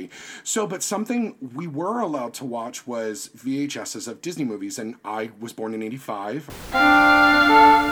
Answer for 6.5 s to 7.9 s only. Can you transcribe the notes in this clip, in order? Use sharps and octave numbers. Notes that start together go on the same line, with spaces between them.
C4 D4 F5
A4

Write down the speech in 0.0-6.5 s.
Right. So, but something we were allowed to watch was VHSs of Disney movies, and I was born in 85.